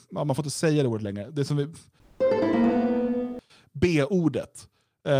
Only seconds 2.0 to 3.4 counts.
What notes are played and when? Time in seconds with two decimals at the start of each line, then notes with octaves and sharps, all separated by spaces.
2.20 C5
2.31 A4
2.42 E4
2.53 A#3
2.64 B3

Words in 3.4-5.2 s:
B-ordet.